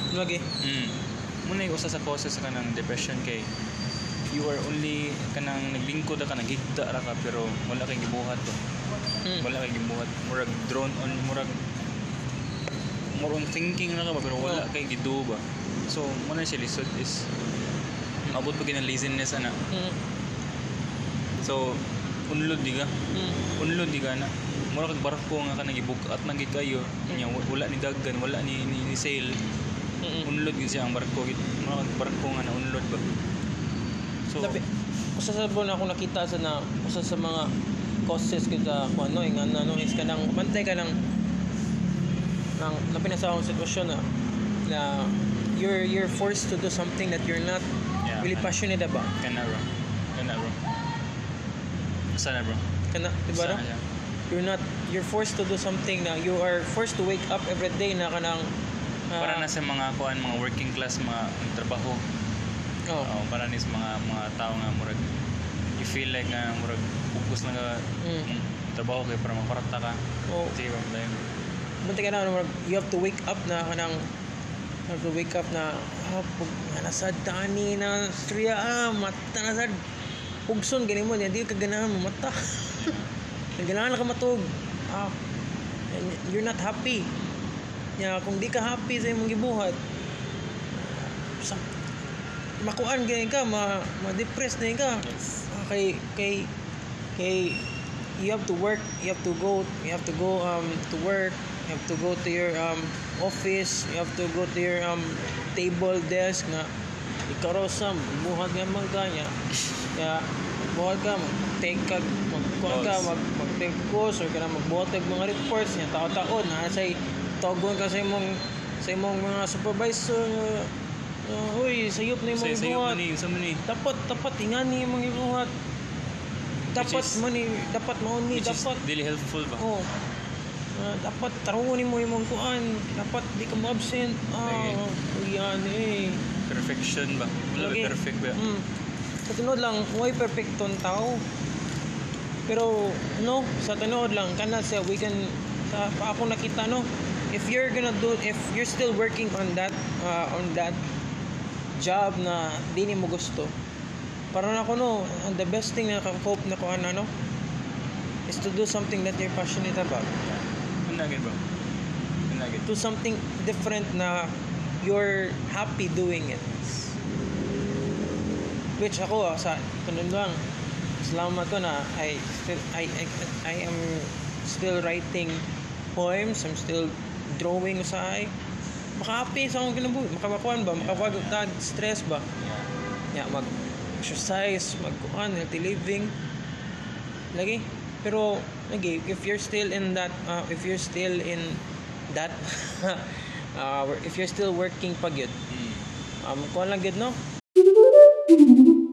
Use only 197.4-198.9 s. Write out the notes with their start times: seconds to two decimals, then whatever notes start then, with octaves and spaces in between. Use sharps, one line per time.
197.56 F#4
197.65 G4
197.75 A4
197.83 C5
197.92 D5
198.29 E4
198.38 D4
198.47 B3
198.56 C4
198.66 E4